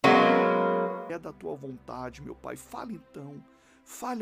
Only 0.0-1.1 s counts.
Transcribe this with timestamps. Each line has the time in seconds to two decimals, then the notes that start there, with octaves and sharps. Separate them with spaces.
0.04 F#3 G#3 A#3 B3 C#4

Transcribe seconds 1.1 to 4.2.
é da tua vontade, meu Pai. Fale então, fale